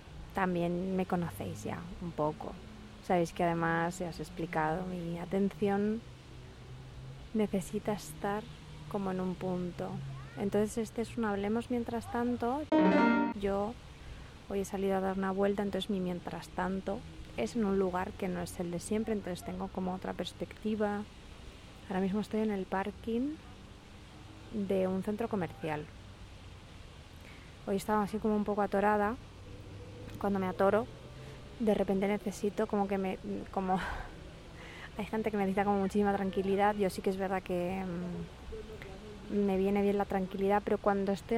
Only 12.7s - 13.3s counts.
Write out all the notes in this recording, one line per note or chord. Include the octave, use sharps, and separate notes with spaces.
D#4
F#3
G3
D4
A#3